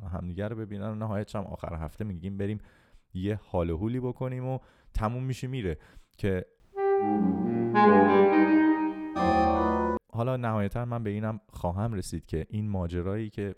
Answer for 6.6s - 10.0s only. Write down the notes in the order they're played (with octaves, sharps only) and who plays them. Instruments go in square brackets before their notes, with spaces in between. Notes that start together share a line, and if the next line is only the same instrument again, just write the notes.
[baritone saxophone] G4
G#2
F#2
A#2
G#3
G2
G3
D#4
D#4
[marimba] D#2 A3 [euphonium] F#3 [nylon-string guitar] E4 C5 [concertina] D5 G5 D#6
[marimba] A3 F4 D#5 [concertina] B4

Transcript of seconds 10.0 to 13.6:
حالا نهایتا من به اینم خواهم رسید که این ماجرایی که